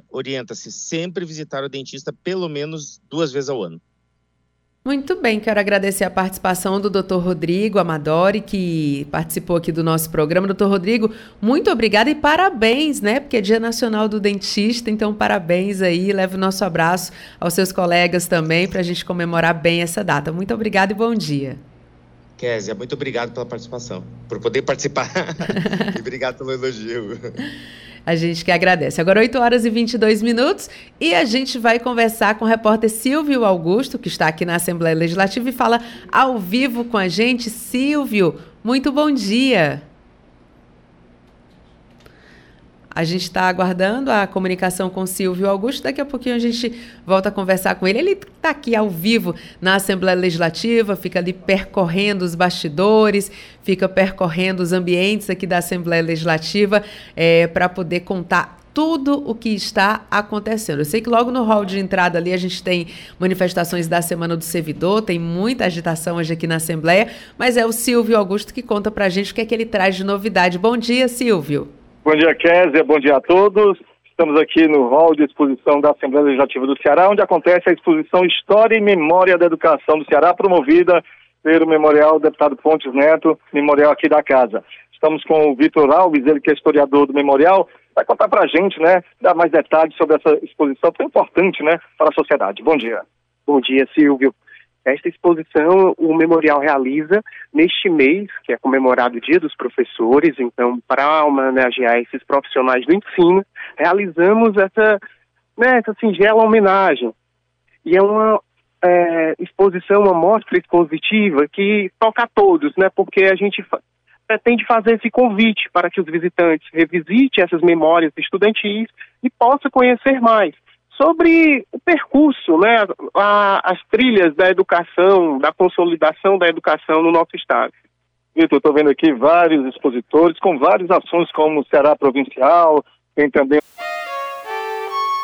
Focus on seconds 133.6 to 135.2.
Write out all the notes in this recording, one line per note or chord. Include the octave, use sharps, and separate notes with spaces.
D#5 F5
C#5
G4 A4
C#6